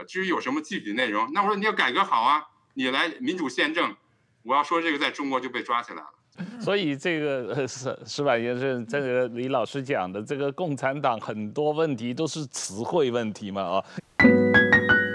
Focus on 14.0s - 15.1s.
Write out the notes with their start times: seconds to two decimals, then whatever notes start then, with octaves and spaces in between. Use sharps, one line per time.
14.20 G#2 F#3 B3 B6
14.54 G#6
14.73 A#6
14.89 F#6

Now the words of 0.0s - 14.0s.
至于有什么具体内容，那我说你要改革好啊，你来民主宪政，我要说这个在中国就被抓起来了。所以这个石石板先生，这个李老师讲的这个共产党很多问题都是词汇问题嘛，啊，